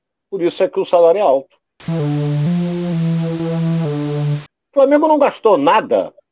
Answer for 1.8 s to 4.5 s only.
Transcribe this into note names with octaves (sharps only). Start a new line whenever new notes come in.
E3
D3
F3
E3
E3
D3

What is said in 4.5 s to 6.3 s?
O Flamengo não gastou nada.